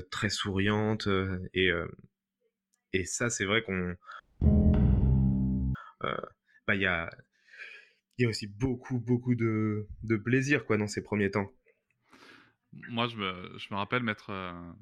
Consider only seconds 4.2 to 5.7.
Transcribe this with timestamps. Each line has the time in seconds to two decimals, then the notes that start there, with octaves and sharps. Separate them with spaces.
4.41 E1 D2 G#3
4.77 B1 G2
5.01 C2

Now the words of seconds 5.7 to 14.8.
bah il y a il y a aussi beaucoup beaucoup de de plaisir quoi dans ces premiers temps. Moi je me je me rappelle m'être